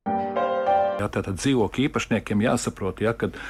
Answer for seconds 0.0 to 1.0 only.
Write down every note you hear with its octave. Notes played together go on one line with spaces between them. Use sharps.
G2 G3 A#3 D5 G5
C5 F5
D5 G5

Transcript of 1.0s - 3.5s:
Ja? Tātad dzīvokļu īpašniekiem jāsaprot, ja, ka